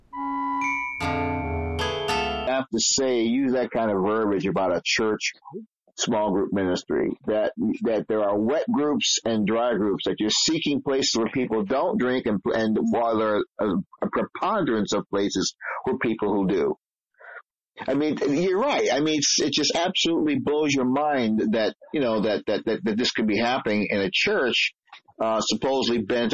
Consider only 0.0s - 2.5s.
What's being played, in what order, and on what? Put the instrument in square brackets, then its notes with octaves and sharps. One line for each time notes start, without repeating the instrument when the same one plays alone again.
[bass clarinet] C#4 [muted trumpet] B5
[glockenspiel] C#7 D7
[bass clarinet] F2 [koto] A2 D3 F3
[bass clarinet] E2 [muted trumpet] A3
[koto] A3 G#4 [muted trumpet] B4 [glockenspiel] G7
[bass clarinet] C#2 [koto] B3 A4 E5 [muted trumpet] F5 [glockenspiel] F7